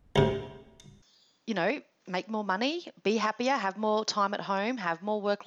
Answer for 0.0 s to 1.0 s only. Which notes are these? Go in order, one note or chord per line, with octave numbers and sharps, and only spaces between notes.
D2 C3